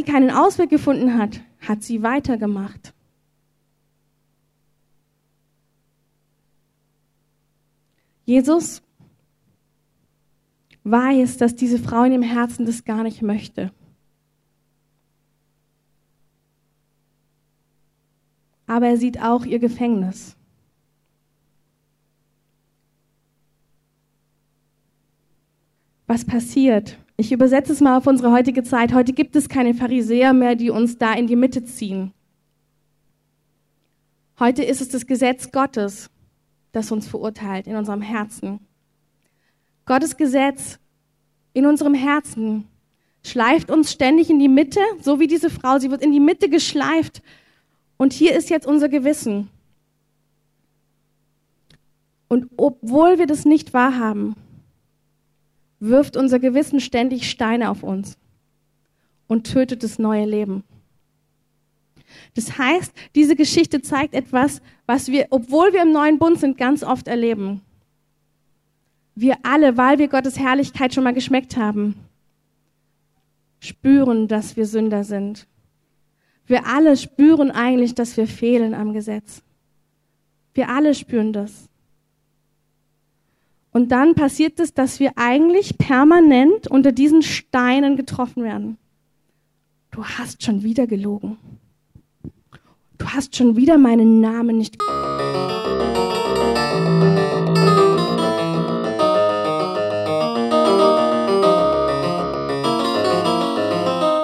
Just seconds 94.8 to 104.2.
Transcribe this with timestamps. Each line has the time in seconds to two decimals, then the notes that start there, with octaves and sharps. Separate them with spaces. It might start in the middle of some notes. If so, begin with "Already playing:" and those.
Already playing: G#4
94.88 C#2
95.04 C#2
95.19 C#3
95.34 F#3
95.49 A3
95.65 C2
95.80 A#2
95.95 F#3 A#4
96.10 A3 A#4
96.25 C2
96.36 A#4
96.41 A#2
96.56 D3 A4
96.71 A1
96.86 A1
97.01 G2
97.17 D3
97.32 A1
97.47 A1
97.55 A4
97.62 G2 G#4
97.77 E3 G4
97.93 A#1 F4
98.08 A#1
98.18 A2 E4
98.38 E3
98.54 A#1
98.68 A#1
98.84 A2
98.99 F#3 D#4
99.14 G#2
99.29 G#2
99.45 D#3
99.60 F#3
99.75 G#2
99.90 G#2
100.06 D#3
100.21 A#3
100.36 A#2
100.51 A#2 D#4
100.65 G3 E4
100.79 A#3 D#4
100.97 A#2
101.12 A#2
101.28 G3
101.43 F3 D#4
101.58 C#2
101.73 C#2
101.88 C#3
102.03 F3
102.18 C#2
102.34 C#2
102.49 C#3
102.64 A#3 E4
102.79 C#4
102.85 F4
102.95 G#2
103.04 F#4
103.10 F3
103.25 A#3 E4
103.41 C#4
103.56 G#2
103.71 F3
103.86 C4
104.01 D#4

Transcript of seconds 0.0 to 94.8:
keinen Ausweg gefunden hat, hat sie weitergemacht. Jesus weiß, dass diese Frau in ihrem Herzen das gar nicht möchte. Aber er sieht auch ihr Gefängnis. Was passiert? Ich übersetze es mal auf unsere heutige Zeit. Heute gibt es keine Pharisäer mehr, die uns da in die Mitte ziehen. Heute ist es das Gesetz Gottes, das uns verurteilt in unserem Herzen. Gottes Gesetz in unserem Herzen schleift uns ständig in die Mitte, so wie diese Frau. Sie wird in die Mitte geschleift. Und hier ist jetzt unser Gewissen. Und obwohl wir das nicht wahrhaben, wirft unser Gewissen ständig Steine auf uns und tötet das neue Leben. Das heißt, diese Geschichte zeigt etwas, was wir, obwohl wir im neuen Bund sind, ganz oft erleben. Wir alle, weil wir Gottes Herrlichkeit schon mal geschmeckt haben, spüren, dass wir Sünder sind. Wir alle spüren eigentlich, dass wir fehlen am Gesetz. Wir alle spüren das. Und dann passiert es, dass wir eigentlich permanent unter diesen Steinen getroffen werden. Du hast schon wieder gelogen. Du hast schon wieder meinen Namen nicht